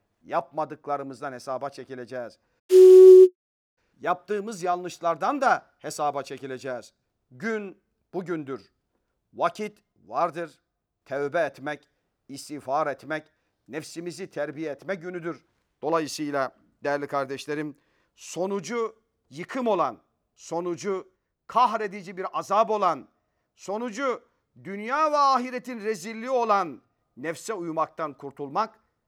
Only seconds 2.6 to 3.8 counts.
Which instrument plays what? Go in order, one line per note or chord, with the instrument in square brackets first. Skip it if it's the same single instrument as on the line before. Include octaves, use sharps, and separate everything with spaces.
[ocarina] F#4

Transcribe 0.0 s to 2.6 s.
yapmadıklarımızdan hesaba çekileceğiz.